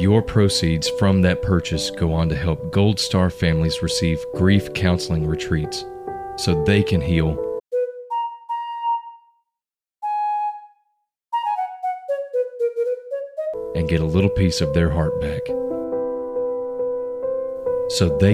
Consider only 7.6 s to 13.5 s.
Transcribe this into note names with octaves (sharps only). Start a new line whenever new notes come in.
B4
A#5
A#5
G#5
A#5
G#5
F#5
F#5
C#5
B4
A#4
A#4
B4
C#5
D#5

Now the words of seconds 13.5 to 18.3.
and get a little piece of their heart back. So they